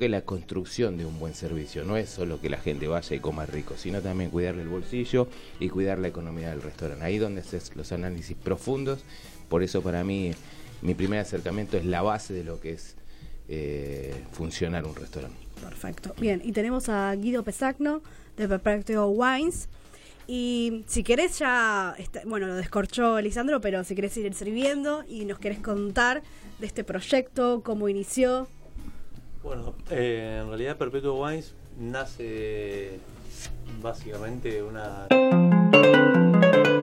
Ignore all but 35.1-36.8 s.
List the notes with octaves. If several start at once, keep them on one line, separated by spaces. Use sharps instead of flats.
C4 C5
F3
G#3
D3 C#5
C5
C4 B4
F3
G#3
C#5
D3 C5
B4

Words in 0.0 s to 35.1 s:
que la construcción de un buen servicio no es solo que la gente vaya y coma rico, sino también cuidarle el bolsillo y cuidar la economía del restaurante. Ahí donde haces los análisis profundos. Por eso para mí mi primer acercamiento es la base de lo que es eh, funcionar un restaurante. Perfecto. Bien, y tenemos a Guido Pesacno de Perpetuo Wines. Y si querés ya, está- bueno, lo descorchó Lisandro, pero si querés ir sirviendo y nos querés contar de este proyecto, cómo inició. Bueno, eh, en realidad Perpetuo Wines nace básicamente una